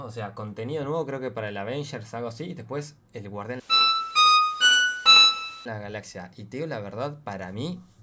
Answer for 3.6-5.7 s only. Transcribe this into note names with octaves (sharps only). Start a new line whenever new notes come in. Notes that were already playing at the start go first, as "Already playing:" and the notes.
E6
D#6
F#6
E6